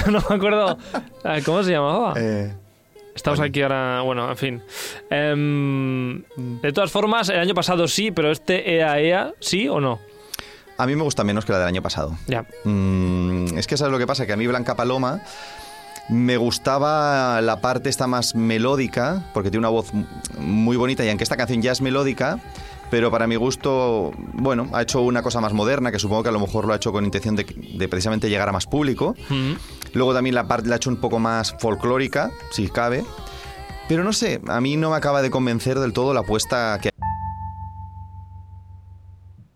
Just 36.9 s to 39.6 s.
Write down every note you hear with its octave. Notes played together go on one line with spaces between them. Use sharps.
C#2 F#2 A5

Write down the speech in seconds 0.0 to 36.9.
No, me acuerdo. Ah, ¿Cómo se llamaba? Eh, Estamos aquí ahora, bueno, en fin. Em, de todas formas, el año pasado sí, pero este EAEA, ¿sí o no? A mí me gusta menos que la del año pasado. Ya. Mm, es que sabes lo que pasa, que a mí Blanca Paloma me gustaba la parte esta más melódica, porque tiene una voz muy bonita y aunque esta canción ya es melódica, pero para mi gusto, bueno, ha hecho una cosa más moderna, que supongo que a lo mejor lo ha hecho con intención de, de precisamente llegar a más público. Mm. Luego también la parte la ha hecho un poco más folclórica, si cabe. Pero no sé, a mí no me acaba de convencer del todo la apuesta que